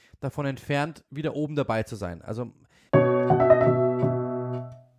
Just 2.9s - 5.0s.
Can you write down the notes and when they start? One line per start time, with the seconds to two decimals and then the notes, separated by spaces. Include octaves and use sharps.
2.93 B2 C#5
3.30 B2 F#5
3.40 E5
3.50 D#5
3.61 E5
3.66 B2
4.02 B2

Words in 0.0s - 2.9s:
davon entfernt, wieder oben dabei zu sein. Also